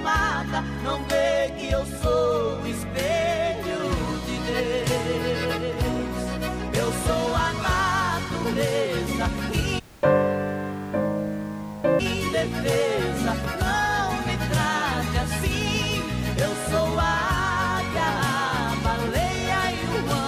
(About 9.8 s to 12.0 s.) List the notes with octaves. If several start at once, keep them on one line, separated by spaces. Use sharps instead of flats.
G2 D3 C5 D5
G#2 D#3 C5 D5
C#3 E3 C5 D5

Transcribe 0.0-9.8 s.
mata. Não vê que eu sou o espelho de Deus. Eu sou a natureza